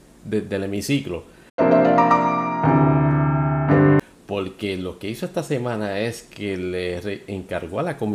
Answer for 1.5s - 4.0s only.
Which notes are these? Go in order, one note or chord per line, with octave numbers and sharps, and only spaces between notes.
C3 F3 A#3 D4 C5 E5
C5 E5
D5 F5
A#5 D6
A#5 D6
D2 C3 E3
G2 D3 G3 C4